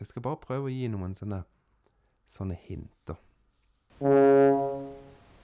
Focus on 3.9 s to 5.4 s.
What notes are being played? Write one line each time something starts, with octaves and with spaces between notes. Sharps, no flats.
C#3